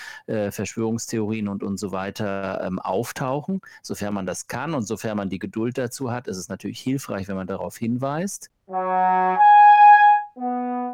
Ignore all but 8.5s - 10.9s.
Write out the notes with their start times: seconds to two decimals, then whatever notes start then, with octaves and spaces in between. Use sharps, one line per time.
8.70 F#3
9.36 G#5
10.37 B3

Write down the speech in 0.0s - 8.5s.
äh, Verschwörungstheorien und, und so weiter ähm, auftauchen. Sofern man das kann und sofern man die Geduld dazu hat, ist es natürlich hilfreich, wenn man darauf hinweist.